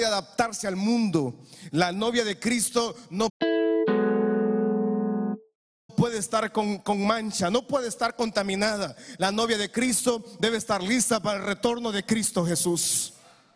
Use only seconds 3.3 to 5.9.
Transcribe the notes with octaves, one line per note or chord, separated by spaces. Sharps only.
E4 A4
F#3 G#3 B3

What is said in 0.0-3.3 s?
adaptarse al mundo. La novia de Cristo no